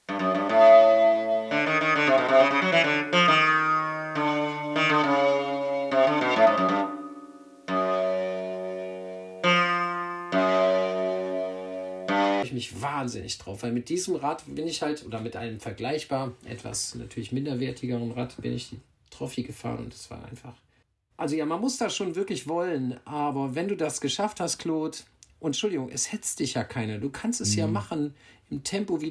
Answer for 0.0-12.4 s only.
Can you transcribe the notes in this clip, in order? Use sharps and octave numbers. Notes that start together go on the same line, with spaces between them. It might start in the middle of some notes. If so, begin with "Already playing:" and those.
G2
F#2
G2
A2
D3
D#3
D#3
D3
C3
B2
C3
C#3
C#3
F#3
E3
D3
F3
D#3
D3
D#3
D3
C#3
C3
D3
B2
A2
G#2
F#2
G2
F#2
F3
F#2
G2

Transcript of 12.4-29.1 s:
ich mich wahnsinnig drauf, weil mit diesem Rad bin ich halt, oder mit einem vergleichbar etwas natürlich minderwertigeren Rad, bin ich die Trophy gefahren und es war einfach. Also ja, man muss das schon wirklich wollen, aber wenn du das geschafft hast, Claude, und Entschuldigung, es hetzt dich ja keiner. Du kannst es mhm. ja machen im Tempo, wie